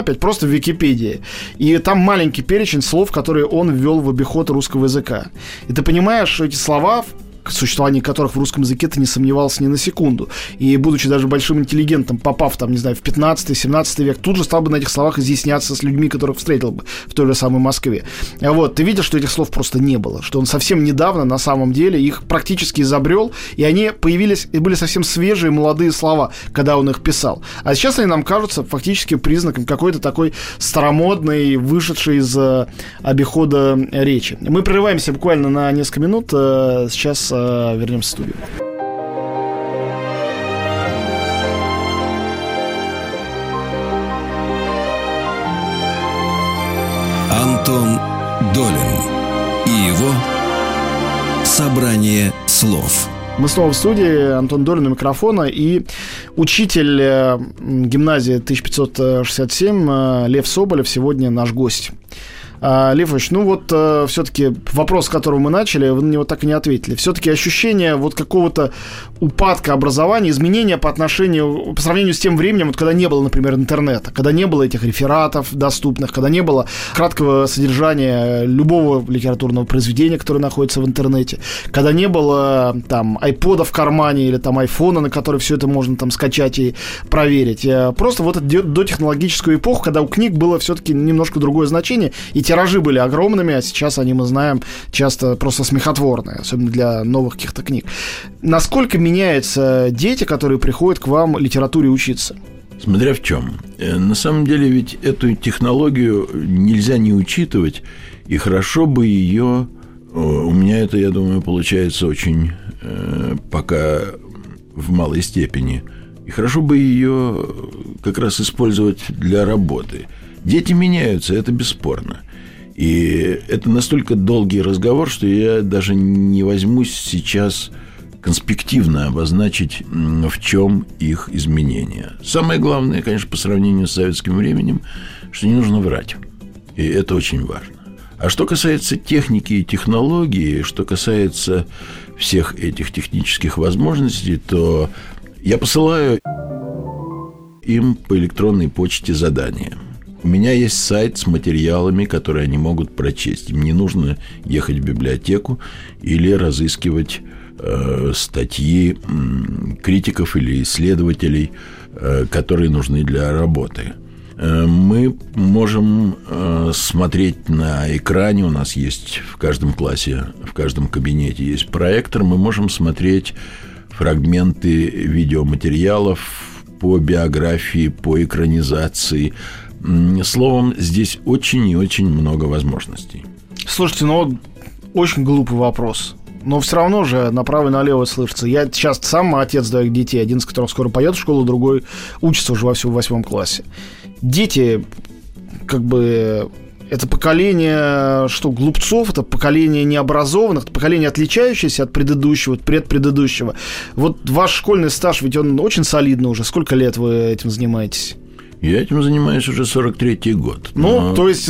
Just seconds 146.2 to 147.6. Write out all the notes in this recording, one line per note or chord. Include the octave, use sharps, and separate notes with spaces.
D2 F5
D5
C3 D5
B4
D2 C5
A5
E3 B5
C6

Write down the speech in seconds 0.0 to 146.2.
опять просто в Википедии. И там маленький перечень слов, которые он ввел в обиход русского языка. И ты понимаешь, что эти слова существовании которых в русском языке ты не сомневался ни на секунду. И будучи даже большим интеллигентом, попав там, не знаю, в 15-17 век, тут же стал бы на этих словах изъясняться с людьми, которых встретил бы в той же самой Москве. А вот, ты видишь, что этих слов просто не было, что он совсем недавно на самом деле их практически изобрел, и они появились, и были совсем свежие, молодые слова, когда он их писал. А сейчас они нам кажутся фактически признаком какой-то такой старомодной, вышедшей из э, обихода речи. Мы прерываемся буквально на несколько минут. Э, сейчас э, вернемся в студию. Антон Долин и его «Собрание слов». Мы снова в студии, Антон Долин у микрофона, и учитель э, гимназии 1567 э, Лев Соболев сегодня наш гость. А, Лев ну вот э, все-таки вопрос, с которого мы начали, вы на него так и не ответили. Все-таки ощущение вот какого-то упадка образования, изменения по отношению, по сравнению с тем временем, вот когда не было, например, интернета, когда не было этих рефератов доступных, когда не было краткого содержания любого литературного произведения, которое находится в интернете, когда не было там айпода в кармане или там айфона, на который все это можно там скачать и проверить. Э, просто вот эту дотехнологическую эпоху, когда у книг было все-таки немножко другое значение, и тиражи были огромными, а сейчас они, мы знаем, часто просто смехотворные, особенно для новых каких-то книг. Насколько меняются дети, которые приходят к вам литературе учиться? Смотря в чем. Э, на самом деле ведь эту технологию нельзя не учитывать, и хорошо бы ее... У меня это, я думаю, получается очень э, пока в малой степени. И хорошо бы ее как раз использовать для работы. Дети меняются, это бесспорно. И это настолько долгий разговор, что я даже не возьмусь сейчас конспективно обозначить, в чем их изменения. Самое главное, конечно, по сравнению с советским временем, что не нужно врать. И это очень важно. А что касается техники и технологии, что касается всех этих технических возможностей, то я посылаю